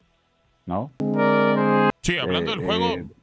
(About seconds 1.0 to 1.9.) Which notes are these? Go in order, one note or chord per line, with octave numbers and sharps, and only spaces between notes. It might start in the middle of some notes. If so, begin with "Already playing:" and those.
Already playing: D3 G#3 C4
A#4 D5
G#4 C5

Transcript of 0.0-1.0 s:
¿No?